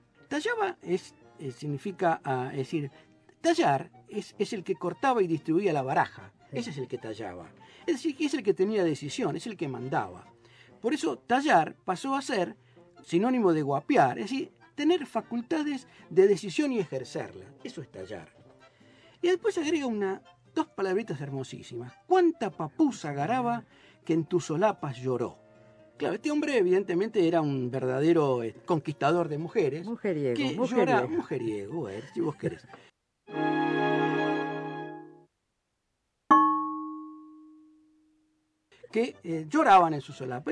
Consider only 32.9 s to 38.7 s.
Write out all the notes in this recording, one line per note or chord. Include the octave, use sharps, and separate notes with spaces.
D#3 C#4 F4 G#4 G#5
D#4 C#6